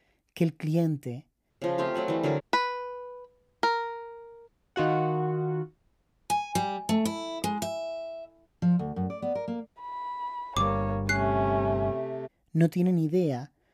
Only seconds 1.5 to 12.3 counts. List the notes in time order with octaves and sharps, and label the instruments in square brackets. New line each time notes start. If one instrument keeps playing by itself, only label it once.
[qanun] C#3 F3
A3 C4 F4 G4
F#3 A3 F#5 G#5
E3 G3
D3 F#3 G#4 A#4
[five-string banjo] B4
A#4
[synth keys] D#3 F4 F#4 F#5
[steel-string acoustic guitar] G#5
G3
A3
E4
G#3
E5
F3
D2
F#2
D5
B3
A#4
A#3
[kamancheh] B5
[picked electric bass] G1 G2 G3 [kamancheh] A#3 C#5 [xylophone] D6
[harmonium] C3 A3 [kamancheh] C#4 [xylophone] F#6 C7